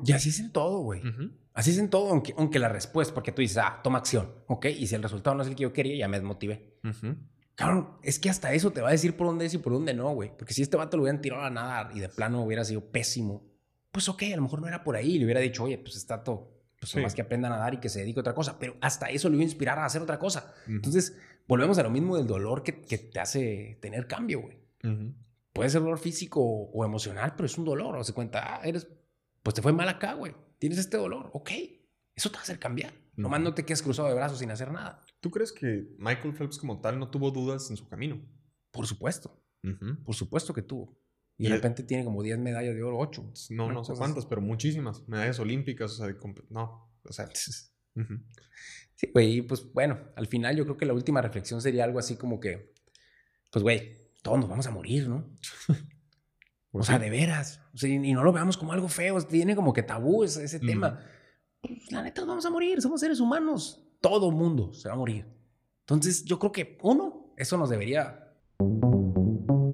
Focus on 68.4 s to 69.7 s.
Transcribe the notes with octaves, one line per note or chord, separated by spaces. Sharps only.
G2
A2
B2
G2
F#2
F#2
A2
C#3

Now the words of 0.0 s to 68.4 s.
Y así es en todo, güey. Así es en todo, aunque, aunque la respuesta, porque tú dices, ah, toma acción, ¿ok? Y si el resultado no es el que yo quería, ya me desmotivé. Claro, es que hasta eso te va a decir por dónde es y por dónde no, güey. Porque si este vato lo hubieran tirado a nada y de plano hubiera sido pésimo, pues ok, a lo mejor no era por ahí. Le hubiera dicho, oye, pues está todo pues más que aprenda a nadar y que se dedique a otra cosa, pero hasta eso le iba a inspirar a hacer otra cosa. Entonces, volvemos a lo mismo del dolor que, que te hace tener cambio, güey. Puede ser dolor físico o, emocional, pero es un dolor. O se cuenta, ah, eres, pues te fue mal acá, güey. Tienes este dolor, ok. Eso te va a hacer cambiar. Nomás no te quedes cruzado de brazos sin hacer nada. ¿Tú crees que Michael Phelps como tal no tuvo dudas en su camino? Por supuesto. Por supuesto que tuvo. Y, de repente tiene como 10 medallas de oro, 8. No, no sé cuántas, pero muchísimas. Medallas olímpicas, o sea, no, o sea. Sí, güey, pues bueno, al final yo creo que la última reflexión sería algo así como que, pues güey, todos nos vamos a morir, ¿no? o sea, de veras. O sea, y no lo veamos como algo feo, tiene como que tabú ese, ese tema. Pues, la neta, nos vamos a morir, somos seres humanos. Todo mundo se va a morir. Entonces, yo creo que, uno, eso nos debería